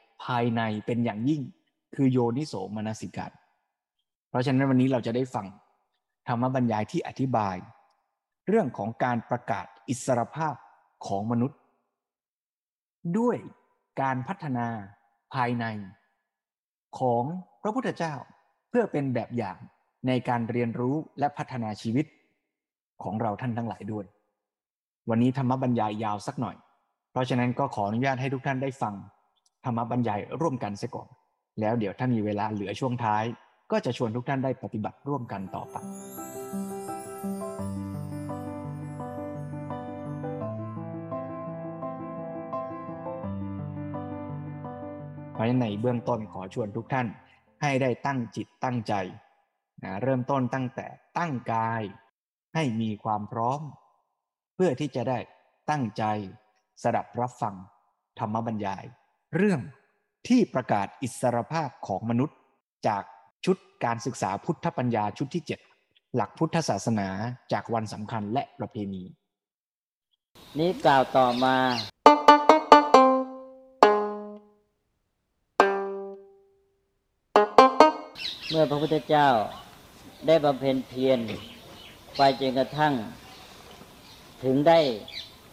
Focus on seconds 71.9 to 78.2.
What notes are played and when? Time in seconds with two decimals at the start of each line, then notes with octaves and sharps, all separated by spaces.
72.06 D4
72.28 D4
72.49 D#4
72.72 D4
72.94 C4
73.83 G#3
75.60 G3
77.36 G#3
77.58 C4
77.80 D#4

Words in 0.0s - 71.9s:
ภายในเป็นอย่างยิ่งคือโยนิโสมนสิการเพราะฉะนั้นวันนี้เราจะได้ฟังธรรมบรรยายที่อธิบายเรื่องของการประกาศอิสรภาพของมนุษย์ด้วยการพัฒนาภายในของพระพุทธเจ้าเพื่อเป็นแบบอย่างในการเรียนรู้และพัฒนาชีวิตของเราท่านทั้งหลายด้วยวันนี้ธรรมบรรยายยาวสักหน่อยเพราะฉะนั้นก็ขออนุญาตให้ทุกท่านได้ฟังธรรมบรรยายร่วมกันเสียก่อนแล้วเดี๋ยวถ้ามีเวลาเหลือช่วงท้ายก็จะชวนทุกท่านได้ปฏิบัติร่วมกันต่อไปเพราะในเบื้องต้นขอชวนทุกท่านให้ได้ตั้งจิตตั้งใจนะเริ่มต้นตั้งแต่ตั้งกายให้มีความพร้อมเพื่อที่จะได้ตั้งใจสดับรับฟังธรรมบรรยายเรื่องที่ประกาศอิสรภาพของมนุษย์จากชุดการศึกษาพุทธปัญญาชุดที่ 7 หลักพุทธศาสนา จากวันสำคัญและประเพณีนี้กล่าวต่อมา